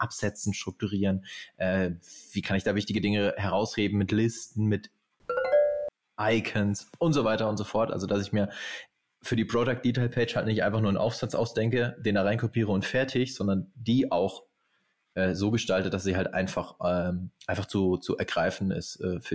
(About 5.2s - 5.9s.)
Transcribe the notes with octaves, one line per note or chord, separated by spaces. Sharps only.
B4
C5
F#5
D5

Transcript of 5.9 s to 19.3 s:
Icons und so weiter und so fort. Also dass ich mir für die Product Detail Page halt nicht einfach nur einen Aufsatz ausdenke, den da reinkopiere und fertig, sondern die auch äh, so gestaltet, dass sie halt einfach ähm, einfach zu, zu ergreifen ist äh, für